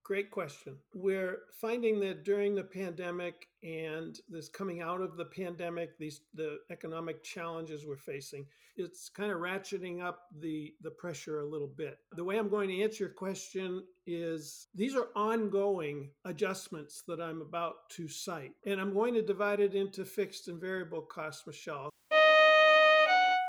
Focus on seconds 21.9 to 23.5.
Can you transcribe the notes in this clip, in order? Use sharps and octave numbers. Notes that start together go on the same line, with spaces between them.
D#5
F#5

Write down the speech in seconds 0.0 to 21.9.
Great question. We're finding that during the pandemic and this coming out of the pandemic, these the economic challenges we're facing, it's kind of ratcheting up the the pressure a little bit. The way I'm going to answer your question is these are ongoing adjustments that I'm about to cite. And I'm going to divide it into fixed and variable costs, Michelle.